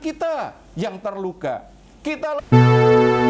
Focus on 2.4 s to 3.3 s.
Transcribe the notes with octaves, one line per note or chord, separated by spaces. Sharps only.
B2 A4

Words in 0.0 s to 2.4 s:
kita yang terluka. Kita